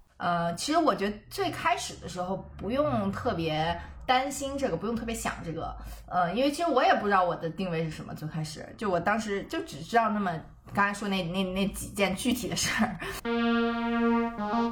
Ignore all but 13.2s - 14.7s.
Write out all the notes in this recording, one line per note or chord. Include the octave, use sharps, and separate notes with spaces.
A#3
G#3
A#3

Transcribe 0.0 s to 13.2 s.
呃，其实我觉得最开始的时候不用特别担心这个，不用特别想这个，呃，因为其实我也不知道我的定位是什么。最开始就我当时就只知道那么刚才说那那那几件具体的事儿，